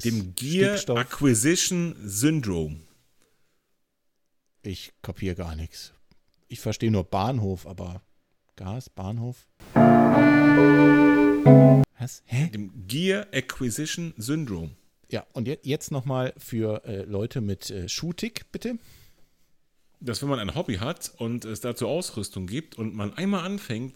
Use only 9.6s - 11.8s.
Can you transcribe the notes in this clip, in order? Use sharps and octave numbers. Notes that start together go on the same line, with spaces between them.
A#1 A#2 D3 F4 E5
B2 D4
G#4 B4
C#3 G#3 B3 C4 E5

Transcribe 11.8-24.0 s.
Was? Hä? Dem Gear Acquisition Syndrome. Ja, und je- jetzt nochmal für äh, Leute mit äh, Schuhtick, bitte. Dass wenn man ein Hobby hat und es dazu Ausrüstung gibt und man einmal anfängt,